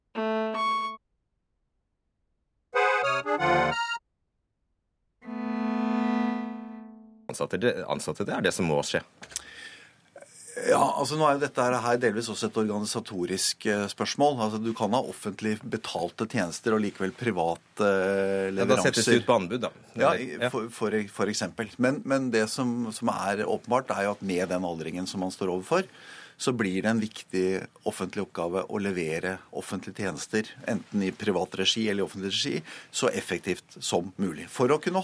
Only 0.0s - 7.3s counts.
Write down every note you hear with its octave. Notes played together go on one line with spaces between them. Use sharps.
A3
C#6
G#4 B4 C5 F#5
C3 C#5 D#6 F6
D4 G#4
D#2 D3 F3 F4 F#5
A#5 F6
A3 B3